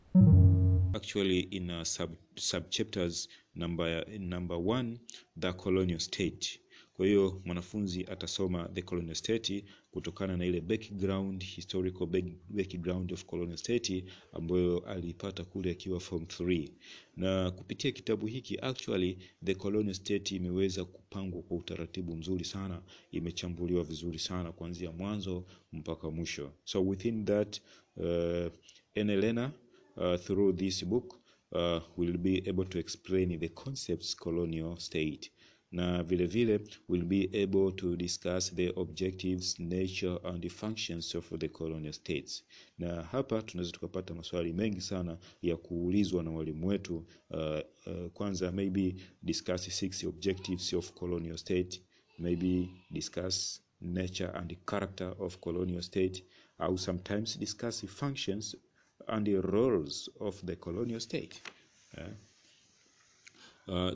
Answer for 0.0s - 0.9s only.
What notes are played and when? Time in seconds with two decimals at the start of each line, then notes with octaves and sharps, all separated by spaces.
0.15 F#3
0.21 A2
0.26 D#3
0.32 F#2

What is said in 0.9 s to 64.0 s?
actually ina sub, sub chapters number number one, the colonial state. Kwa hiyo mwanafunzi atasoma the colonial state kutokana na ile background historical background of colonial state ambayo aliipata kule akiwa form 3 na kupitia kitabu hiki actually the colonial state imeweza kupangwa kwa utaratibu mzuri sana imechambuliwa vizuri sana kuanzia mwanzo mpaka mwisho. So within that uh, Elena uh, through this book uh, will be able to explain the concepts colonial state. Na vile vile will be able to discuss the objectives nature and the functions of the colonial states. Na hapa tunaweza tukapata maswali mengi sana ya kuulizwa na walimu wetu uh, uh, kwanza maybe discuss six objectives of colonial state maybe discuss nature and the character of colonial state au sometimes discuss functions and the roles of the colonial state. Yeah. Uh,